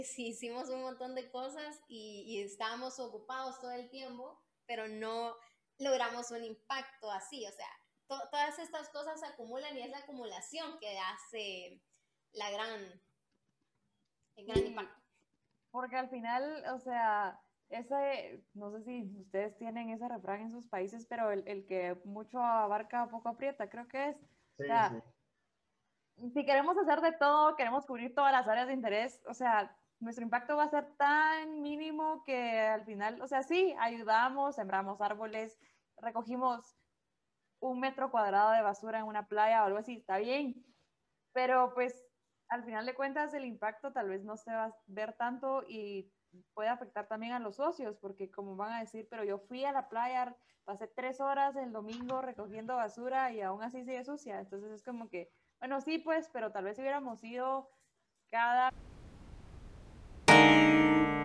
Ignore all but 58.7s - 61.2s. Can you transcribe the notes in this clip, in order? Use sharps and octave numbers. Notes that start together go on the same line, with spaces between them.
D3 G#3 A#3 D#4 A#4